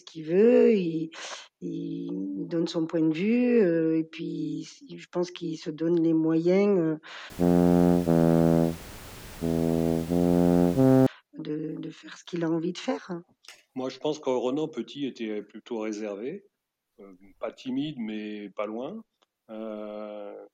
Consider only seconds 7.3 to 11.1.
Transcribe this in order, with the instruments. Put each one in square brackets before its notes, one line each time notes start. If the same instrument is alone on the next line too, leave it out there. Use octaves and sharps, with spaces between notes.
[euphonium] F2
E2
E2
F2
C3